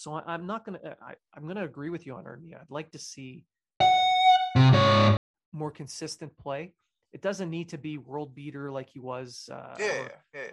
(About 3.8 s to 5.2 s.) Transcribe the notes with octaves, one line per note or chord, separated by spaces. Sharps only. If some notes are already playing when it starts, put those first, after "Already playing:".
F#5
C3
G#2 C#5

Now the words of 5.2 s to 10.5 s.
more consistent play. It doesn't need to be world beater like he was, uh, yeah, or, yeah, yeah,